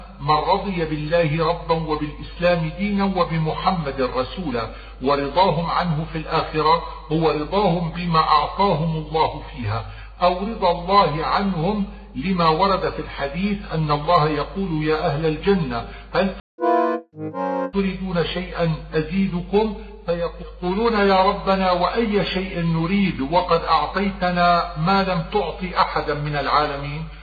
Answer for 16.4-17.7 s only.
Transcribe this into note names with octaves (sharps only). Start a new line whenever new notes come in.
A#3 E4 F4 B4
G#2 D#3
F#3 C#4 A#4 C5